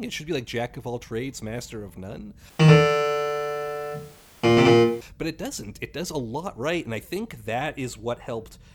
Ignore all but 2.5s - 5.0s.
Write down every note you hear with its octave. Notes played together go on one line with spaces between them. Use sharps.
D#3
D3
A#2
C3
A#2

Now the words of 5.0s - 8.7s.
But it doesn't. It does a lot right, and I think that is what helped